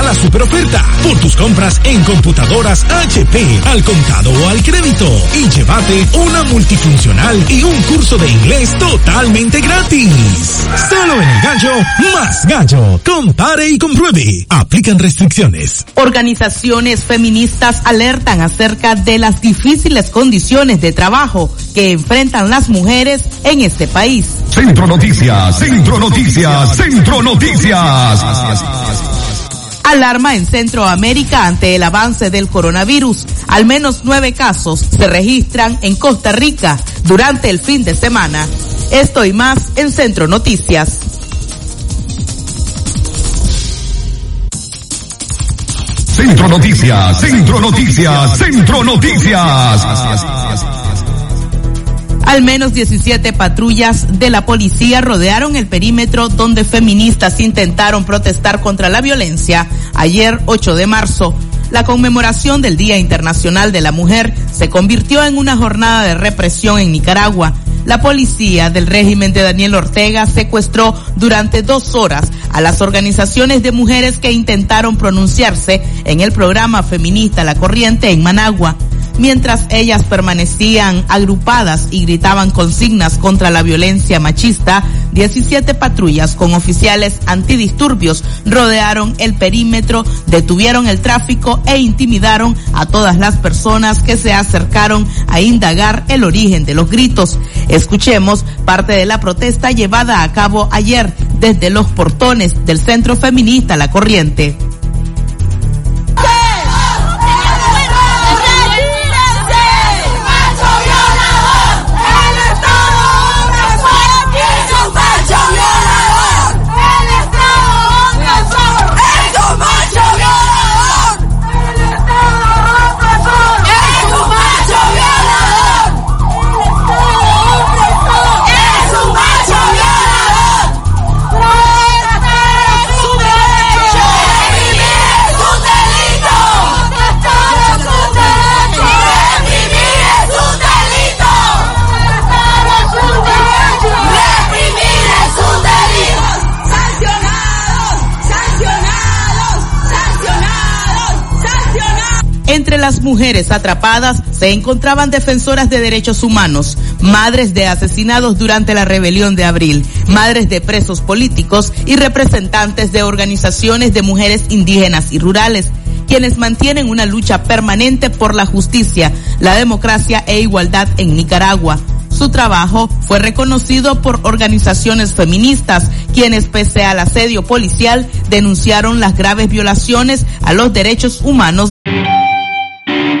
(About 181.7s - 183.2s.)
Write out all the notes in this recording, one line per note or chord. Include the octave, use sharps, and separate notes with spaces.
F#2 G3
G5
D4 F#4